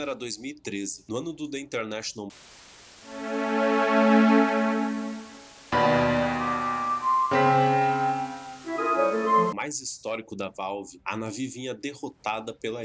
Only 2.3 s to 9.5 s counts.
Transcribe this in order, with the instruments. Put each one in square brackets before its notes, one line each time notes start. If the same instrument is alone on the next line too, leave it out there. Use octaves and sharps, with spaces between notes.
[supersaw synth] A3 C#4
[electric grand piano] D#2 B2 B5 [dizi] D5
[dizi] D6
C6
[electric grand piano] C#3 C4 B6 [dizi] G5
[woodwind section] E4 F#4 E5
C#4 F4 A4 A#4 D#6
G3 E4 C5 C#5
A3 A4
C6
F3